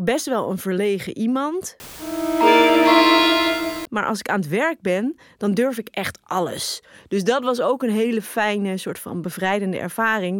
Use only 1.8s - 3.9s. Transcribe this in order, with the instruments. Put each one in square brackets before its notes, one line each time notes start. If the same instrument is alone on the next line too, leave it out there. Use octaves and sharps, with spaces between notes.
[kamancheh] D#4 E4
[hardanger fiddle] A#3 D5 [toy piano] G#4 A#5
[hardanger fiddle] F4 E5 [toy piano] A#5 C#6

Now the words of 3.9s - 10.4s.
Maar als ik aan het werk ben, dan durf ik echt alles. Dus dat was ook een hele fijne, soort van bevrijdende ervaring.